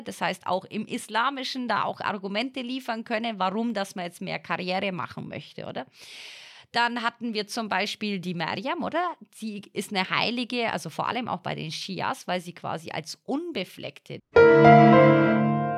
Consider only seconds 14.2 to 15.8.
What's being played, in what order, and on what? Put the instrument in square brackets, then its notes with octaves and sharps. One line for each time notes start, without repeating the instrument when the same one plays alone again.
[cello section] D3 A3 E4 [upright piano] A#4
[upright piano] F5
C5